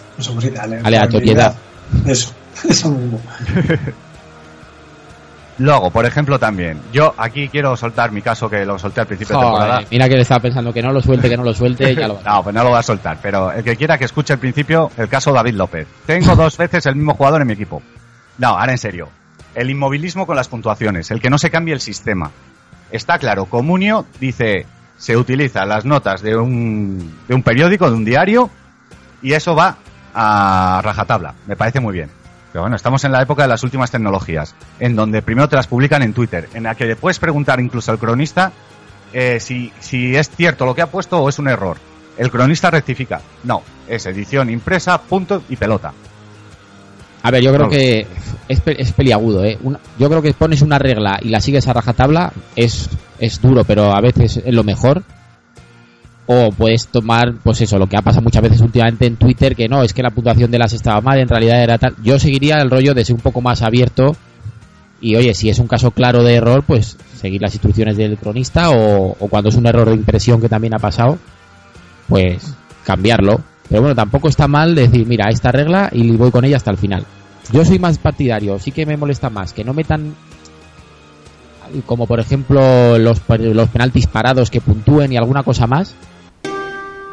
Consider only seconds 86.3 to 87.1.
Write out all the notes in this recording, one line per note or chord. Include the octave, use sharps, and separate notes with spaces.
G4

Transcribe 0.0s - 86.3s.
no sé ale- Aleatoriedad. Eso, eso mismo. Luego, por ejemplo, también, yo aquí quiero soltar mi caso que lo solté al principio de temporada. Joder, mira que le estaba pensando que no lo suelte, que no lo suelte, ya lo No, pues no lo voy a soltar, pero el que quiera que escuche al principio, el caso David López. Tengo dos veces el mismo jugador en mi equipo. No, ahora en serio. El inmovilismo con las puntuaciones, el que no se cambie el sistema. Está claro, Comunio dice, se utilizan las notas de un, de un periódico, de un diario, y eso va a rajatabla. Me parece muy bien. Pero bueno, estamos en la época de las últimas tecnologías, en donde primero te las publican en Twitter, en la que le puedes preguntar incluso al cronista eh, si, si es cierto lo que ha puesto o es un error. El cronista rectifica. No, es edición impresa, punto y pelota. A ver, yo creo No. que es peliagudo, ¿eh? Una- yo creo que pones una regla y la sigues a rajatabla es, es duro, pero a veces es lo mejor. O puedes tomar, pues eso, lo que ha pasado muchas veces últimamente en Twitter, que no, es que la puntuación de las estaba mal, en realidad era tal. Yo seguiría el rollo de ser un poco más abierto y, oye, si es un caso claro de error, pues seguir las instrucciones del cronista o, o cuando es un error de impresión que también ha pasado, pues cambiarlo. Pero bueno, tampoco está mal decir, mira, esta regla y voy con ella hasta el final. Yo soy más partidario, sí que me molesta más que no metan como por ejemplo los, los penaltis parados que puntúen y alguna cosa más